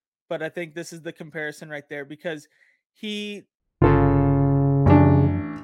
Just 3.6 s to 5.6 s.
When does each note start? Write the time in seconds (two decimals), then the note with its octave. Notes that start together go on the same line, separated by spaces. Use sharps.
3.82 G1 C#3 F4 A4
4.86 A1 F#2 F3 D4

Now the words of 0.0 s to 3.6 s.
but I think this is the comparison right there because he